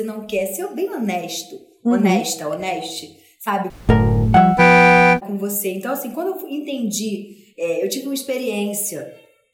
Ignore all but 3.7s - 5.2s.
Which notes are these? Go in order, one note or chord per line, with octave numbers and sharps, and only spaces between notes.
F#1 D2 A2 A3 A#4
F3 G3 E5 F#5
F3 B3 G5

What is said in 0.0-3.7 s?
não quer. Ser bem honesto, uhum. honesta, honeste, sabe,